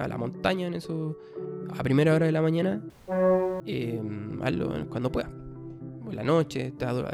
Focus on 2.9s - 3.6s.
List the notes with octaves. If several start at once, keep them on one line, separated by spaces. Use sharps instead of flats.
F#3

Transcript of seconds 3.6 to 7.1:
eh, hazlo cuando puedas. En la noche, te va a